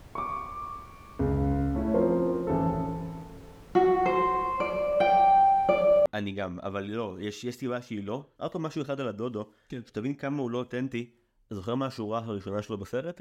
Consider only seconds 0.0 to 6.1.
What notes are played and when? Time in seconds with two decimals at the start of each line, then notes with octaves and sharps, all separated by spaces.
0.15 C#6 D6
1.19 C#2
1.75 A3 C#4 E4
1.94 F3 C4 A#4 C5
2.47 A1 A4
3.75 F#4
4.06 C5
4.60 D5
5.00 G5
5.69 D5